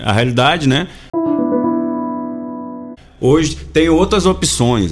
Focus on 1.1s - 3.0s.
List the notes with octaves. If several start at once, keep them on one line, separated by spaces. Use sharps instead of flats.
E4
D4
B3
B3
E4